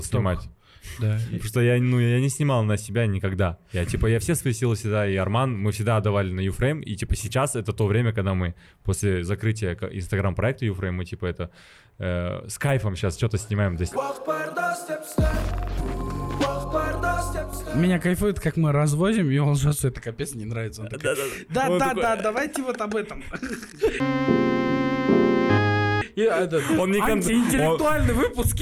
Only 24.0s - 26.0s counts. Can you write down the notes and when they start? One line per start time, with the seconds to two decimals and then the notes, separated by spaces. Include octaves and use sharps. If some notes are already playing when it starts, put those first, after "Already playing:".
Already playing: C#3 C4
24.28 G3 A#3 F4 G#4
24.69 C#3
25.09 G3 A#3 F4 G#4
25.49 G#2 G#4